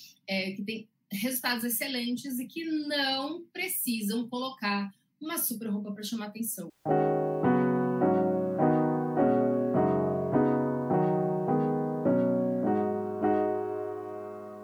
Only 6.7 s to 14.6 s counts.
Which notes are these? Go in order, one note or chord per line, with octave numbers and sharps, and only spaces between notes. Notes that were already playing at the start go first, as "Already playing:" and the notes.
D#3 G#3 C#4 F#4
C#3 F#3 B3 F#4
G#2 F#3 C#4 F#4
D#3 B3 D#4 F#4
B2 G#3 C#4 F#4
F#2 C#3 G#3 D#4 F#4
C#3 B3 D#4 F#4
D#3 F#3 D#4 F#4
D#3 G#3 B3
B2 F#3 C#4
G#2 G#3 D#4 F#4
G#2 G#3 D#4 F#4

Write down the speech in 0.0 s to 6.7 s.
é, que tem resultados excelentes e que não precisam colocar uma super roupa para chamar atenção.